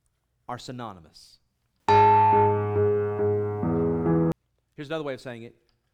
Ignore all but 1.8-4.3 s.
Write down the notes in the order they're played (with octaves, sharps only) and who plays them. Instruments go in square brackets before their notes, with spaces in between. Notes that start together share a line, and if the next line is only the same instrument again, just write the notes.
[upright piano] G#2 [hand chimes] A5
[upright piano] G#2
G#2
G#2
E2
E3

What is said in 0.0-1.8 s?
are synonymous.